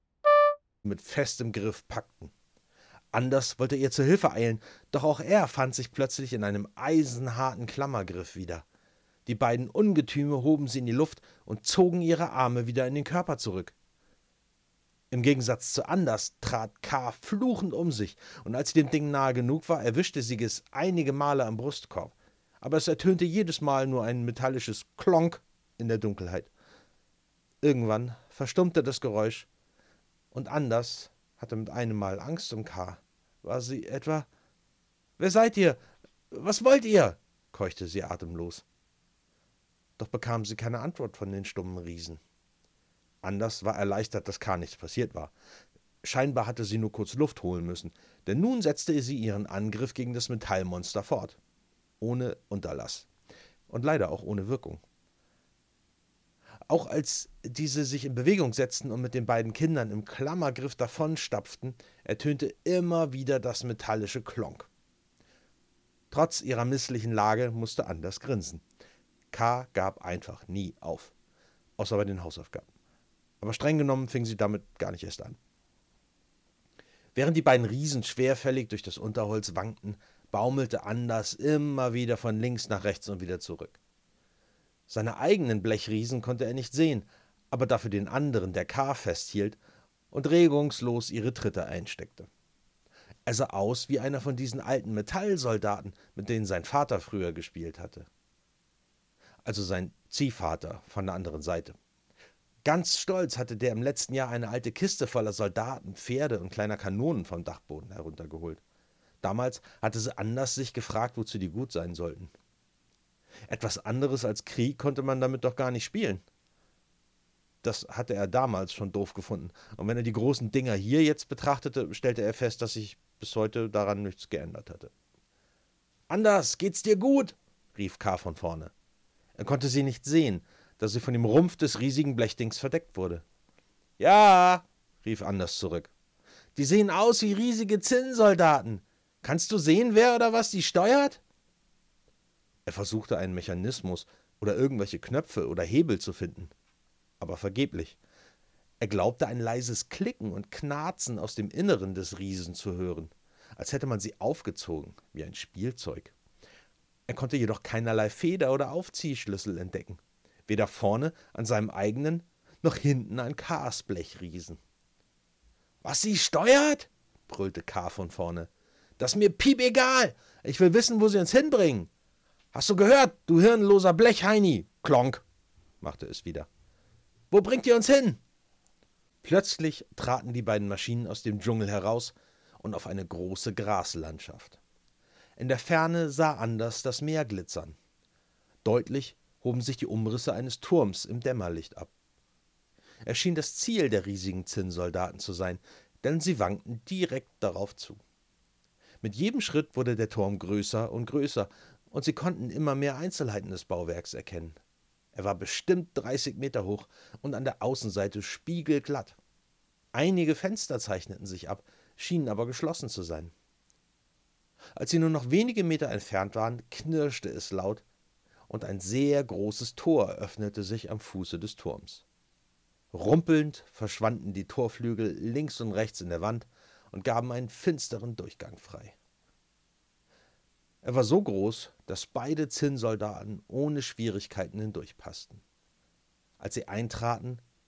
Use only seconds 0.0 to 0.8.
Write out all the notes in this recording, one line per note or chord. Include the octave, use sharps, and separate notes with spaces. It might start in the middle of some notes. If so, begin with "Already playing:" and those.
D5